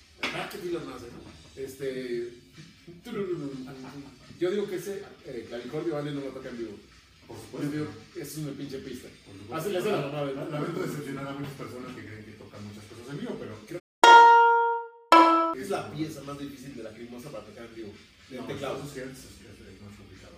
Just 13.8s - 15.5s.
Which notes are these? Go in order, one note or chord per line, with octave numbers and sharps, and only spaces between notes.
A#4
E4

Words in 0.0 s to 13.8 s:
Este, ah, Tilo no hace. Este, yo digo que ese eh, clavicordio Ale no lo toca en vivo. Por Yo supuesto. digo, es una pinche pista. Hace, le hace la mamada, ¿no? Lamento decepcionar a muchas personas que creen que tocan muchas cosas en vivo, pero Creo